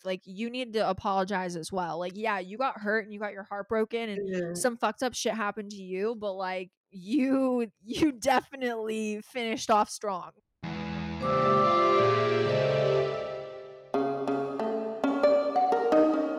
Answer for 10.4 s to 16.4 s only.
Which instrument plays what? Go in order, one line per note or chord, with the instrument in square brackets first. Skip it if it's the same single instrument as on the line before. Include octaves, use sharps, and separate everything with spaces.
[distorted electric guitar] E2 E3 [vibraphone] G#3
[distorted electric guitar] C#2 A#2 [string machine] G4 D5 E5 [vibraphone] C5 D6 E6
[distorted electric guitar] F4
[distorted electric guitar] A#2 [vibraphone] G#4
[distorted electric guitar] C#2 [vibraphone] A4 C5 D#5
[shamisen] C#3
C#3
A3
C#4
D5
F#5
A#4
D#4
C#4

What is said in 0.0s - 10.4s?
Like you need to apologize as well. Like yeah, you got hurt and you got your heart broken and Mhm. some fucked up shit happened to you, but like you you definitely finished off strong.